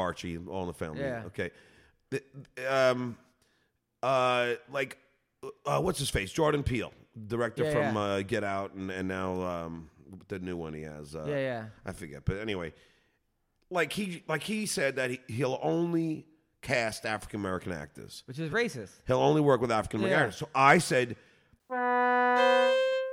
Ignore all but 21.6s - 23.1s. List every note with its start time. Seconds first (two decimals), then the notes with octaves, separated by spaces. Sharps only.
21.72 B3
22.36 C5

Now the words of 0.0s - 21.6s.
Archie, All in the Family. Yeah. Okay. Um, uh, like, uh, what's his face? Jordan Peele, director Yeah, from yeah. Uh, Get Out, and, and now um, the new one he has. Uh, Yeah, yeah. I forget, but anyway, like he like he said that he, he'll only cast African American actors. which is racist. He'll only work with African American Yeah. actors. So I said,